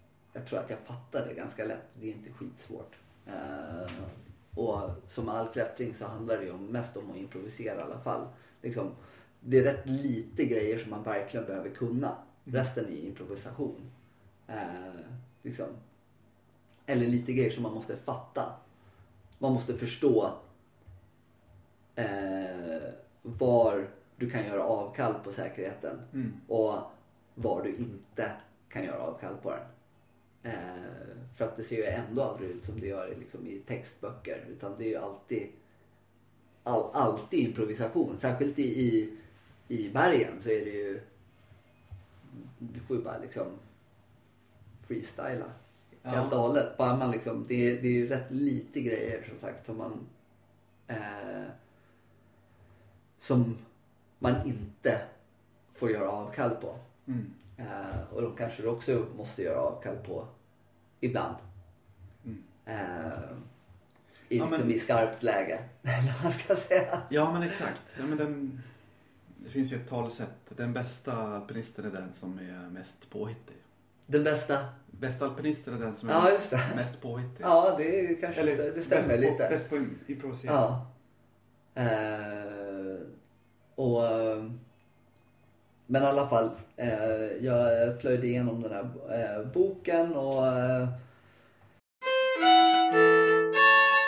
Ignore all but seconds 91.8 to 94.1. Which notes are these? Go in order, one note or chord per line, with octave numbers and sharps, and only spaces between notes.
C5
E4 F#5
E3 A4
C#5 A5